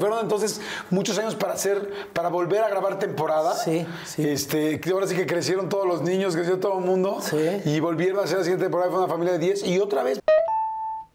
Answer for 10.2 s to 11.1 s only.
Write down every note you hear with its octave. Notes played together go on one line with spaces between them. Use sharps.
D#5
E5
A5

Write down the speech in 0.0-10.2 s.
Fueron entonces muchos años para hacer, para volver a grabar temporada. Sí, sí. Este, ahora sí que crecieron todos los niños, creció todo el mundo. Sí. Y volvieron a hacer la siguiente temporada, fue una familia de 10 y otra vez